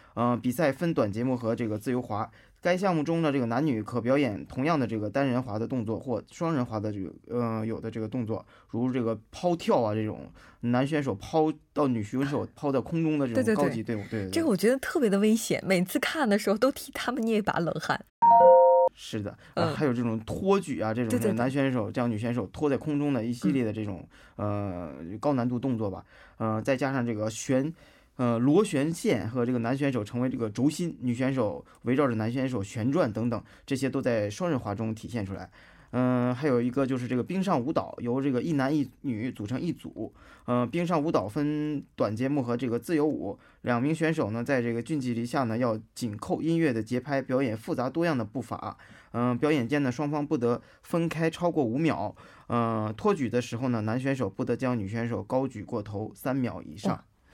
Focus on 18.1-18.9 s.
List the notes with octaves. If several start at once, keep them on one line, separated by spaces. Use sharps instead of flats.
A#5
F5
C5